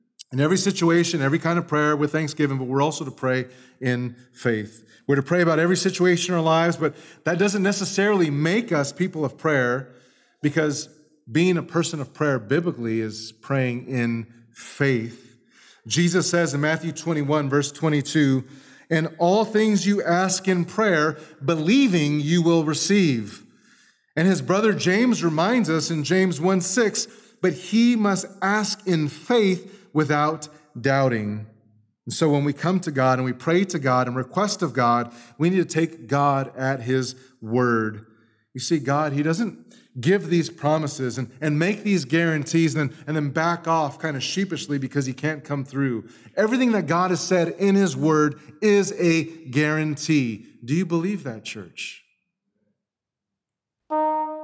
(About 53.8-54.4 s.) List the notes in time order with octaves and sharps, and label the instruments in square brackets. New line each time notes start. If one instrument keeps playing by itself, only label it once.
[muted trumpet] D#4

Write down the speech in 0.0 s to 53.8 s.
in every situation, every kind of prayer with thanksgiving, but we're also to pray in faith. We're to pray about every situation in our lives, but that doesn't necessarily make us people of prayer because being a person of prayer biblically is praying in faith. Jesus says in Matthew 21, verse 22, and all things you ask in prayer, believing you will receive. And his brother James reminds us in James 1 6, but he must ask in faith without doubting. And so when we come to God and we pray to God and request of God, we need to take God at his word. You see, God, he doesn't give these promises and, and make these guarantees and then, and then back off kind of sheepishly because he can't come through. Everything that God has said in his word is a guarantee. Do you believe that, church?